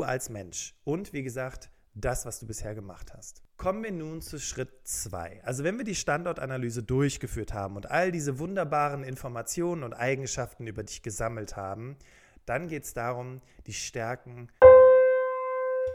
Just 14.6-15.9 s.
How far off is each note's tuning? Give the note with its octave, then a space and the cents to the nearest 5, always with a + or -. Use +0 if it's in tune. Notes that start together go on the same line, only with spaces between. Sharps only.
C5 -25